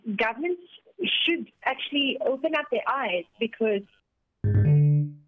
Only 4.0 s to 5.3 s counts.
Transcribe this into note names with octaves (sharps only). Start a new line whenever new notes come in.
G#2
G#2
D3